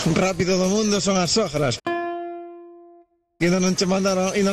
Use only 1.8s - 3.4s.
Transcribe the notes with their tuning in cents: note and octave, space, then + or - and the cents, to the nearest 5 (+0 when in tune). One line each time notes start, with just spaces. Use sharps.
F4 -20